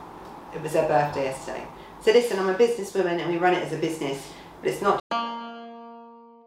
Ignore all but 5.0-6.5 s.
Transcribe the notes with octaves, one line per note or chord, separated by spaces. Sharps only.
A#3